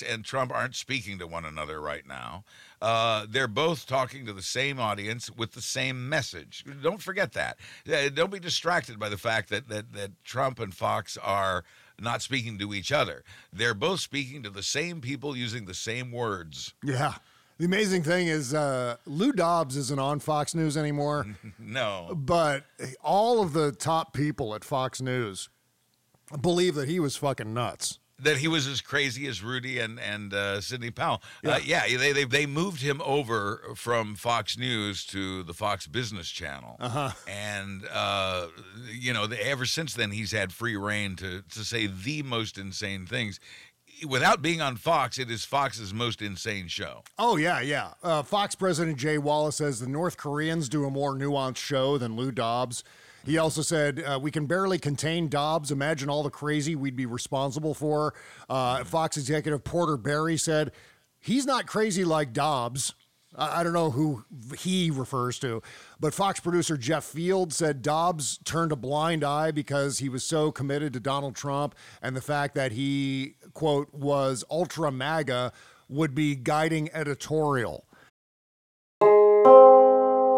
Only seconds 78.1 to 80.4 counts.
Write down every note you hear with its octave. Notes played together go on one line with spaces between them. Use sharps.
G#3
C4